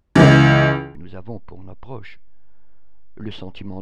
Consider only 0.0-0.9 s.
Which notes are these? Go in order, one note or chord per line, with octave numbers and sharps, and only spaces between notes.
C#2 E3